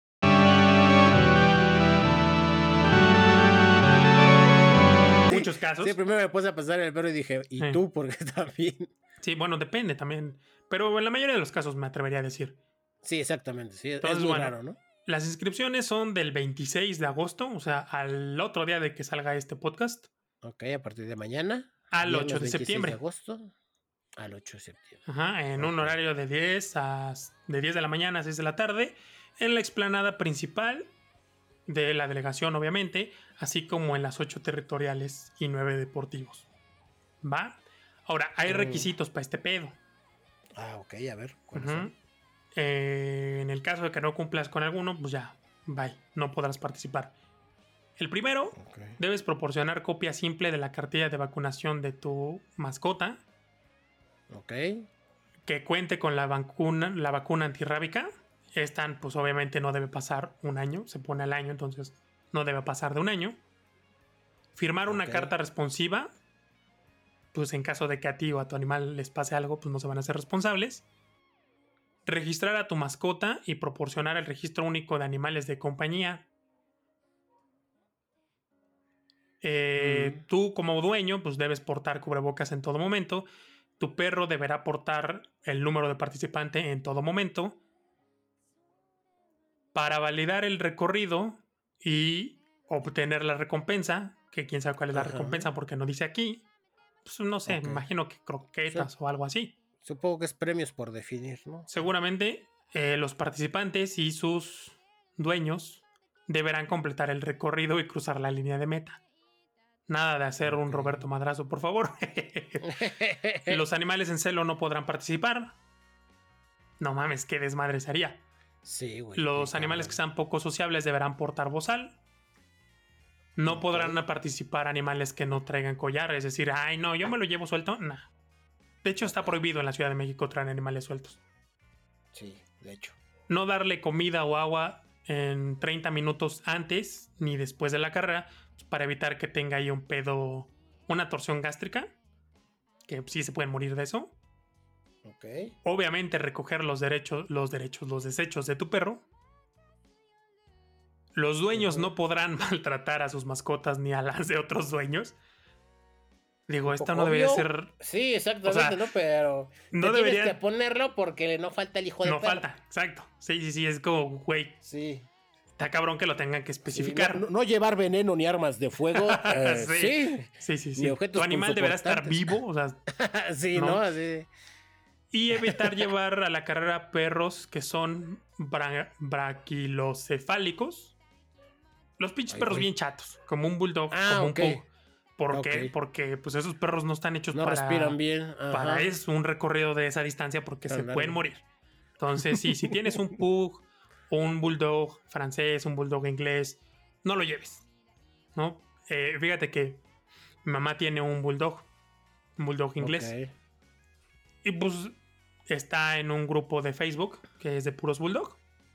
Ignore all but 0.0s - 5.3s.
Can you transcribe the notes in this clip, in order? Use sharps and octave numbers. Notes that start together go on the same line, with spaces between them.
G2 D3 G3 C#4 E5
F#5
E5
C#5
E4
E2 B2 G3 F#4
G4
F#4
E4
E2 D3 A3
G4
G2 F#3 A3 F#4
A4
F#4
G4
F#4
C#3 F#3 A3 G4
A4
D5
C#5
B4
C#5
F#2 D3 G3 B3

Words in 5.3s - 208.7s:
muchos casos. Sí, primero me puse a pasar el perro y dije, ¿y tú? Porque también. Sí, bueno, depende también. Pero en la mayoría de los casos me atrevería a decir. Sí, exactamente. Sí, es muy raro, ¿no? Las inscripciones son del 26 de agosto, o sea, al otro día de que salga este podcast. Ok, a partir de mañana. Al 8 de septiembre. de agosto al 8 de septiembre. Ajá, en un horario de 10 a de 10 de la mañana a 6 de la tarde en la explanada principal de la delegación, obviamente, así como en las 8 territoriales y 9 deportivos. ¿Va? Ahora, hay mm. requisitos para este pedo. Ah, ok, a ver. Eh, en el caso de que no cumplas con alguno, pues ya, bye, no podrás participar. El primero, debes proporcionar copia simple de la cartilla de vacunación de tu mascota Ok. Que cuente con la vacuna, la vacuna antirrábica. Esta, pues obviamente no debe pasar un año, se pone al año, entonces no debe pasar de un año. Firmar una carta responsiva, pues en caso de que a ti o a tu animal les pase algo, pues no se van a ser responsables. Registrar a tu mascota y proporcionar el registro único de animales de compañía. Eh, mm. Tú como dueño, pues debes portar cubrebocas en todo momento tu perro deberá aportar el número de participante en todo momento. Para validar el recorrido y obtener la recompensa, que quién sabe cuál es la recompensa porque no dice aquí, pues no sé, me imagino que croquetas o algo así. Supongo que es premios por definir, ¿no? Seguramente eh, los participantes y sus dueños deberán completar el recorrido y cruzar la línea de meta. Nada de hacer un Roberto Madrazo, por favor. los animales en celo no podrán participar. No mames, qué desmadre sería. Sí, güey. Los animales que sean poco sociables deberán portar bozal. No podrán participar animales que no traigan collar. Es decir, ay, no, yo me lo llevo suelto. No. De hecho, está prohibido en la Ciudad de México traer animales sueltos. Sí, de hecho. No darle comida o agua en 30 minutos antes ni después de la carrera pues, para evitar que tenga ahí un pedo, una torsión gástrica, que sí se pueden morir de eso. Obviamente recoger los derechos, los derechos, los desechos de tu perro. Los dueños no podrán maltratar a sus mascotas ni a las de otros dueños. Digo, esto no debería ser. Sí, exactamente, ¿no? Pero. No debería. Tienes que ponerlo porque no falta el hijo de No falta, exacto. Sí, sí, sí, es como, güey. Sí. Está cabrón que lo tengan que especificar. no, llevar veneno ni armas de fuego. Eh, sí. Sí, sí, sí. Tu animal deberá estar vivo, o sea. sí, ¿no? Sí. Y evitar llevar a la carrera perros que son braquilocefálicos. Los pinches perros bien chatos, como un bulldog, ah, como un pug. ¿Por qué? Porque pues esos perros no están hechos no para. respiran bien. Para es un recorrido de esa distancia porque se pueden morir. Entonces, sí, si tienes un pug, un bulldog francés, un bulldog inglés, no lo lleves. ¿No? Eh, fíjate que mi mamá tiene un bulldog, un bulldog inglés. Y pues está en un grupo de Facebook que es de puros bulldog.